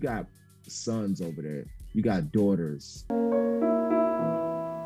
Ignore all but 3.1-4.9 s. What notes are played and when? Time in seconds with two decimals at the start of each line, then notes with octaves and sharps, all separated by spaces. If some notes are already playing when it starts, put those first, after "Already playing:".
Already playing: A#3 C#4
3.32 C#5
3.61 E4
3.90 E4
4.19 E3